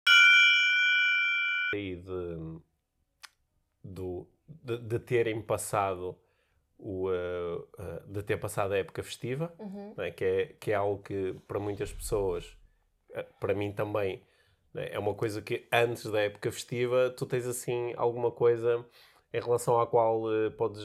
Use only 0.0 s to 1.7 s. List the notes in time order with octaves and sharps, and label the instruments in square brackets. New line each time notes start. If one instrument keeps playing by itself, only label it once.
[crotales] F6 F#6 D7 F#7